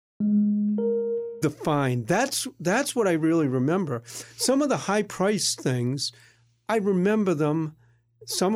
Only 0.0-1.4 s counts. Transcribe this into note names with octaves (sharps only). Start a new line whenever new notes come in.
G#3
A#4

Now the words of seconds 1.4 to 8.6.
the find. That's that's what I really remember. Some of the high price things, I remember them. Some